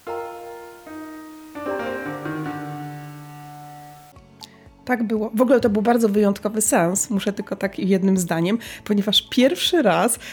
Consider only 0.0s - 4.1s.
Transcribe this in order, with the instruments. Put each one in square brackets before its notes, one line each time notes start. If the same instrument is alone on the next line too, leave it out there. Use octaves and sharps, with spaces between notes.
[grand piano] F4 [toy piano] A#4 D#5 G5 A#5
[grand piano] D#4
D4
[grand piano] C4 [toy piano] D4 G4 D5 G5 A#5
[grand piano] A#3
C4
D3
D#3
D3